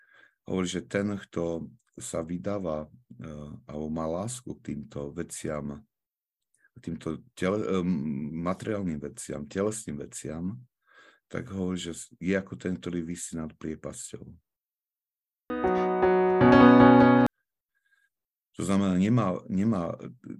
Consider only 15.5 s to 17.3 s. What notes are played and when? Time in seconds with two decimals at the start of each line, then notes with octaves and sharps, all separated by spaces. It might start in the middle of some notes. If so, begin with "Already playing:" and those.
Already playing: B3 D#4
15.64 F#3
16.02 F#3
16.41 B2 C#4
16.52 C#4
16.60 B3
16.80 B2 C#4
17.00 C#4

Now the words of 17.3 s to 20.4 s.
To znamená, nemá, nemá,